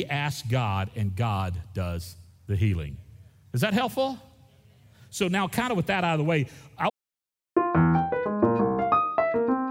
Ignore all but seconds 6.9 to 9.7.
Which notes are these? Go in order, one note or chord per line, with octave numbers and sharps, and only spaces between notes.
F4
E2
G5
B4
G#3
A#2
C2
F5
D#6
E5
A#3
C4